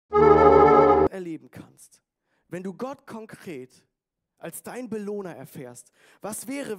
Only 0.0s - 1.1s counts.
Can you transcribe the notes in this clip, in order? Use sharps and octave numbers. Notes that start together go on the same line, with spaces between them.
D#2 G#4
A4
G#4
A4
D3 G#4
A4
G#4
A4
D#2 G#4
A4
G#4